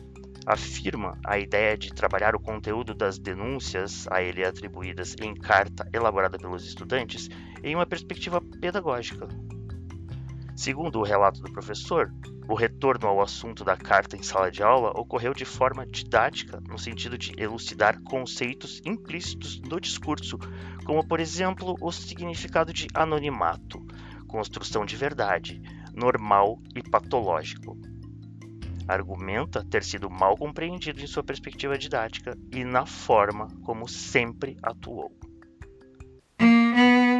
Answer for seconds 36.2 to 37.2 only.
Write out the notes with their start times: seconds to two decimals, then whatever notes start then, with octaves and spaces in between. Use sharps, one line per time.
36.39 A#3
36.74 B3